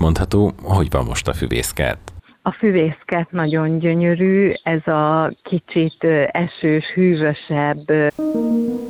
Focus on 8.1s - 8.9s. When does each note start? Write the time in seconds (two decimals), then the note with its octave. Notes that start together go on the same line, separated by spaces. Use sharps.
8.19 D#4
8.34 A#3
8.51 A#3
8.68 B3